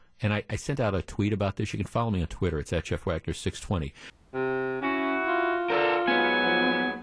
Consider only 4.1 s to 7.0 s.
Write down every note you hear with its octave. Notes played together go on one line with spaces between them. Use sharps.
C3
C#4 E4 F#4
F4
D3 A4 A#4
G#2 F#3 B3 G#5
F3